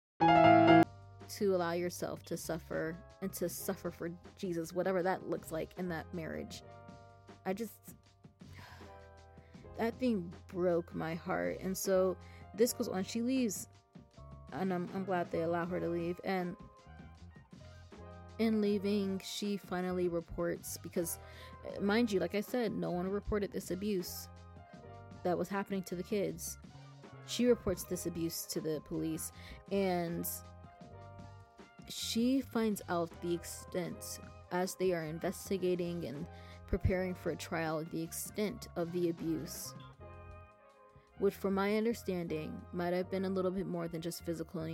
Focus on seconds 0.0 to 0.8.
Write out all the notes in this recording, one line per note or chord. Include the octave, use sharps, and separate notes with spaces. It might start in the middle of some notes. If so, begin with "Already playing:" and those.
E3 G#5
F5
E5
A2 F5
E3 F5